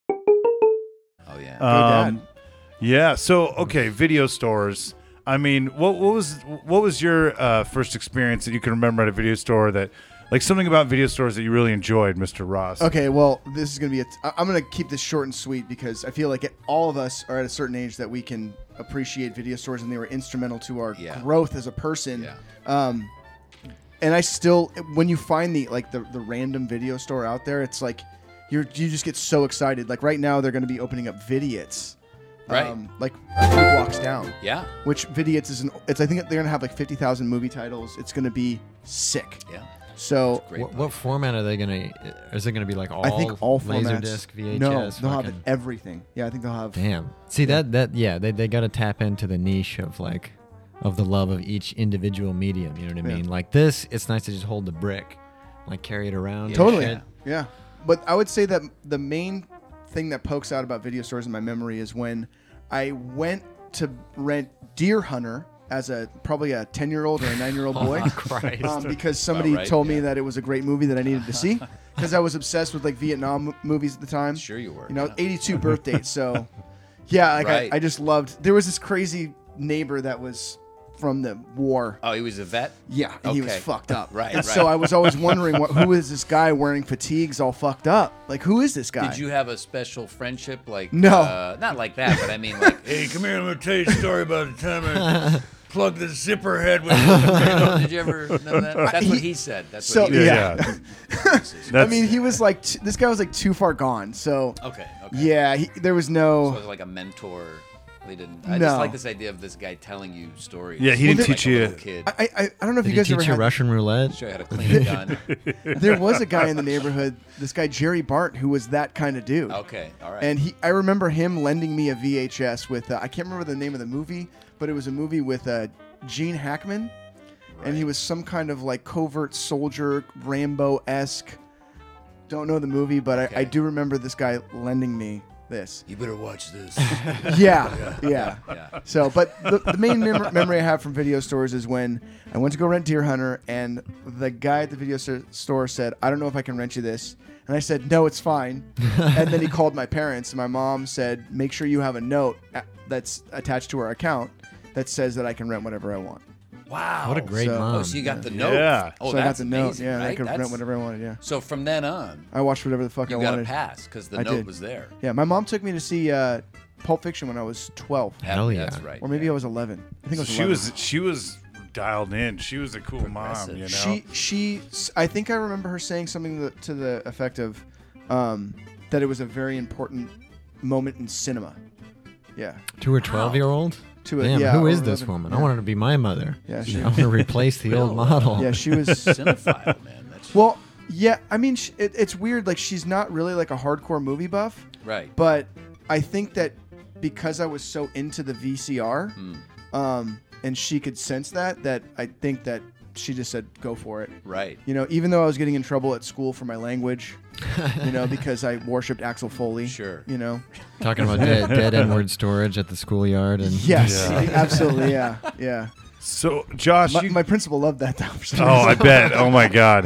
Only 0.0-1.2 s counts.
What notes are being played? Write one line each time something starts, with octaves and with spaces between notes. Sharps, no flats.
G4
G#4
A#4
A4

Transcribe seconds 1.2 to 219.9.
Oh yeah. Um, dad. yeah. So okay, video stores. I mean, what what was what was your uh, first experience that you can remember at a video store that, like something about video stores that you really enjoyed, Mr. Ross? okay, well, this is gonna be. A t- I- I'm gonna keep this short and sweet because I feel like it, all of us are at a certain age that we can appreciate video stores, and they were instrumental to our Yeah. growth as a person. Yeah. Um, and I still, when you find the like the the random video store out there, it's like you're you just get so excited. Like right now, they're going to be opening up Vidiots, Right. Um, like a few blocks down. yeah. Which Vidiots is an? It's I think they're going to have like fifty thousand movie titles. It's going to be sick. Yeah. So What, what format are they gonna? Is it gonna be like all? I think all formats. laserdisc, VHS. No, they'll have everything. Yeah, I think they'll have. Damn. See that that yeah, they they got to tap into the niche of like of the love of each individual medium, you know what I Yeah. mean? Like this, it's nice to just hold the brick, like carry it around. and Totally. shit. Yeah. But I would say that the main thing that pokes out about video stores in my memory is when I went to rent Deer Hunter as a probably a 10 year old or a 9 year old boy. Christ. Um, because somebody right, told me that it was a great movie that I needed to see because I was obsessed with like Vietnam mo- movies at the time. Sure you were. You know, yeah. 82 birthday. So, yeah, like Right. I, I just loved. There was this crazy neighbor that was from the war. Oh, he was a vet. Yeah, and he was Okay. fucked up. Right, And right. so I was always wondering, what, who is this guy wearing fatigues, all fucked up? Like, who is this guy? Did you have a special friendship like? No. Uh, not like that, but I mean like. Hey, come here. I'm gonna tell you a story about the time I plugged the zipper head with. did you ever know that? That's what He- he said. That's so- what he Yeah. Yeah. yeah. I That's- mean, he was like, t- this guy was like too far gone. So, Okay. Okay. yeah, he, there was So it no. was like a mentor. They didn't. I No. just like this idea of this guy telling you stories. Yeah, he Well, didn't there- teach a you. little kid. I, I, I don't know if Did you you guys ever teach you had. Russian roulette? Show you how to clean a gun. There was a guy in the neighborhood, this guy Jerry Bart, who was that kind of dude. Okay. All right. And he, I remember him lending me a VHS with, uh, I can't remember the name of the movie, but it was a movie with uh, Gene Hackman, and he was some kind of like covert soldier, Rambo esque. Don't know the movie, but I, I Okay. do remember this guy lending me this. You better watch this. Yeah, yeah. yeah. So, but the, the main mem- memory I have from video stores is when I went to go rent Deer Hunter, and the guy at the video sto- store said, "I don't know if I can rent you this," and I said, "No, it's fine." and then he called my parents, and my mom said, "Make sure you have a note uh, that's attached to our account that says that I can rent whatever I want." Wow. What a great So- mom. Oh, so you got the note. Yeah. Oh, so I got that's the note. amazing, Yeah, and I could That's- rent whatever I wanted. Yeah, So from then on, I watched whatever the fuck I wanted. you I got a pass because the I note did. was there. Yeah, my mom took me to see uh, Pulp Fiction when I was 12, Hell yeah. That's right. or maybe I was 11. I think it was. She 11. was she was dialed in. She was a cool mom. Progressive. You know. She she s- I think I remember her saying something to the effect of um, that it was a very important moment in cinema. Yeah. To her twelve-year-old. To a, Damn, yeah, who or is this 11. woman? Yeah. I want her to be my mother. Yeah, You she- know, I want to replace the old model. Yeah, she was. Cinephile, man. That's well, yeah. I mean, sh it, it's weird. Like she's not really like a hardcore movie buff, right. but I think that because I was so into the VCR, Hmm. um, and she could sense that, that I think that she just said go for it. Right. You know, even though I was getting in trouble at school for my language, you know, because I worshipped Axel Foley. Sure. You know. Talking about dead, dead N-word storage at the schoolyard and Yes, Yeah. absolutely, yeah, yeah. so Josh, My, you, my principal loved that though. for some oh, I reason. bet. Oh my God.